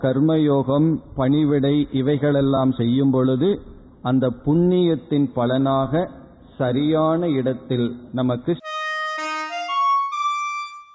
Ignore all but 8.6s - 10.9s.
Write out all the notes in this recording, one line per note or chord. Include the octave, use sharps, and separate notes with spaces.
D#5
D#4
F5
C#6
D6